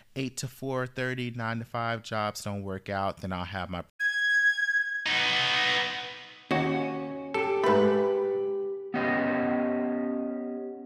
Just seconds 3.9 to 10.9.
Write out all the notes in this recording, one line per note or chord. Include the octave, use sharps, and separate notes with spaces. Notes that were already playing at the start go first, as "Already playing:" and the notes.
G#6
B3 D#4
D#2 C#4 F#4
G4 A4
G#2 A3 B4 B5
B3 C#4 G4 D#5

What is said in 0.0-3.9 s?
eight to four, 30, nine to five jobs don't work out, then I'll have my